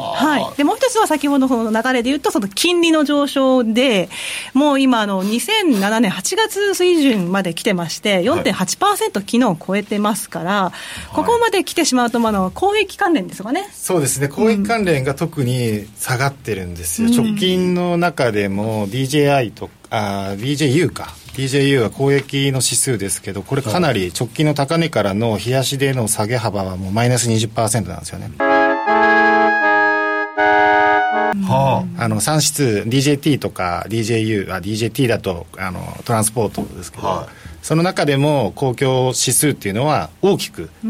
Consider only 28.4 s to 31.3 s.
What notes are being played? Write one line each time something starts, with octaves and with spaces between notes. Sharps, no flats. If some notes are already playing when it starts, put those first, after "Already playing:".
Already playing: C#4 E4 G#4
G#5
A5
A3 E4 G#4 G#5
A5
G#5
D#4 G#4
D#4 G#4 F#5
A3 D#4 G#4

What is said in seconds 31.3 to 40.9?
はあ、あの3指数、DJT とか DJU、あ DJT だとあのトランスポートですけど、はあ、その中でも公共指数っていうのは大きく